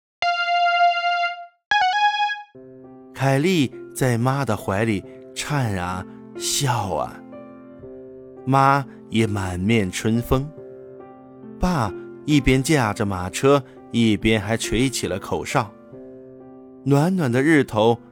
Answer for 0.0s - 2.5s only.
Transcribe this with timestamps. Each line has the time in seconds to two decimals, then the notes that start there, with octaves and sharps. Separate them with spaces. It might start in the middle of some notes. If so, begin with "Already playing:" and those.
0.22 F5
1.71 G#5
1.81 F#5
1.93 G#5